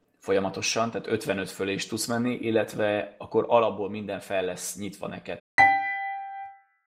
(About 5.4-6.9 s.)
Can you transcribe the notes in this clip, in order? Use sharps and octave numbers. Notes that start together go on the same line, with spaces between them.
G5 B6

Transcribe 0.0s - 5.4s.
folyamatosan, tehát 55 fölé is tudsz menni, illetve akkor alapból minden fel lesz nyitva neked,